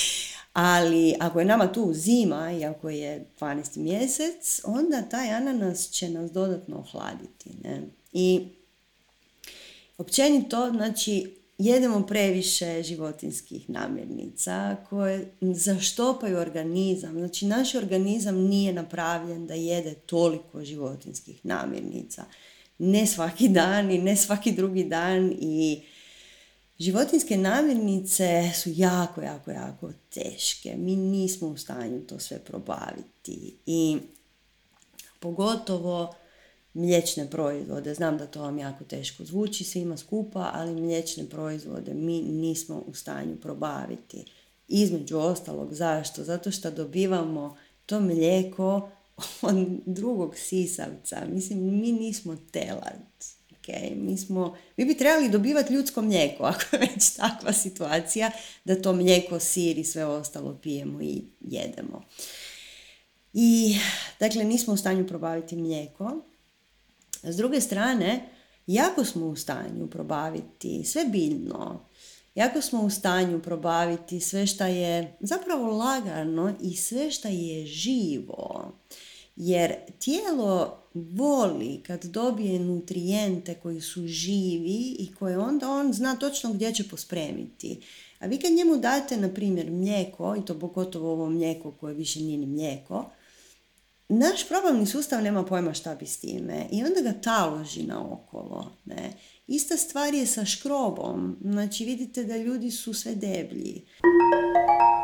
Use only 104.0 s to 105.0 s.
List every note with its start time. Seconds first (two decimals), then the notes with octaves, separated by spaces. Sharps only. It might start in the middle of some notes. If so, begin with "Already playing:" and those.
104.04 F4
104.20 A#5
104.32 D5
104.55 F5
104.68 G#5
104.80 A#5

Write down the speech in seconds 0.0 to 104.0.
Ali ako je nama tu zima i ako je 12. mjesec, onda taj ananas će nas dodatno ohladiti. Ne? I općenito, znači, jedemo previše životinskih namirnica koje zaštopaju organizam. Znači, naš organizam nije napravljen da jede toliko životinskih namirnica. Ne svaki dan i ne svaki drugi dan i životinske namirnice su jako, jako, jako teške. Mi nismo u stanju to sve probaviti i pogotovo mliječne proizvode. Znam da to vam jako teško zvuči svima skupa, ali mliječne proizvode mi nismo u stanju probaviti. Između ostalog, zašto? Zato što dobivamo to mlijeko od drugog sisavca. Mislim, mi nismo telac. Okay? Mi, smo, mi bi trebali dobivati ljudsko mlijeko, ako je već takva situacija, da to mlijeko, sir i sve ostalo pijemo i jedemo. I, dakle, nismo u stanju probaviti mlijeko, s druge strane, jako smo u stanju probaviti sve biljno, jako smo u stanju probaviti sve što je zapravo lagano i sve što je živo. Jer tijelo voli kad dobije nutrijente koji su živi i koje onda on zna točno gdje će pospremiti. A vi kad njemu date, na primjer, mlijeko, i to pogotovo ovo mlijeko koje više nije ni mlijeko, naš probavni sustav nema pojma šta bi s time i onda ga taloži naokolo. Ne? Ista stvar je sa škrobom. Znači vidite da ljudi su sve deblji.